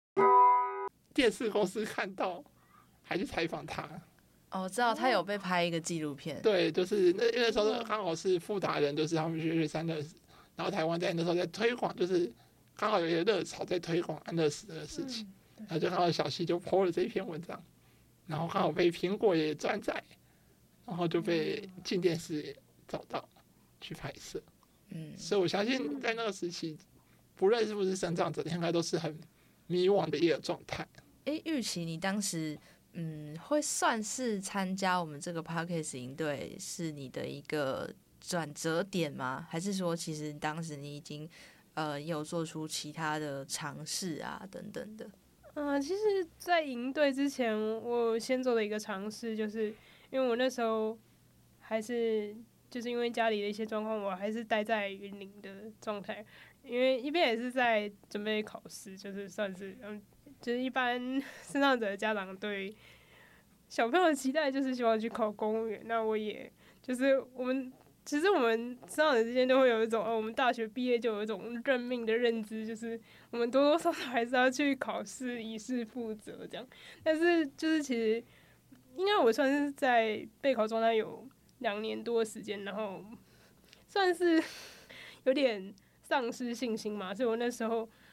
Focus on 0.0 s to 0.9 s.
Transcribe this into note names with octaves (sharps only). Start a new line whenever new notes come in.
G4 G#4 B4 F#5